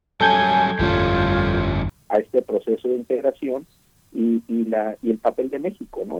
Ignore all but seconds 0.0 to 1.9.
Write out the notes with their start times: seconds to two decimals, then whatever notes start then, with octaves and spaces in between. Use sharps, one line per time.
0.21 F#3 G3 C#4 A4 G#5 G6 G#6
0.79 G1 F2 E3 G3 A3 C#4 F4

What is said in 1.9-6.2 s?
a este proceso de integración, y, y, la, y el papel de México, ¿no?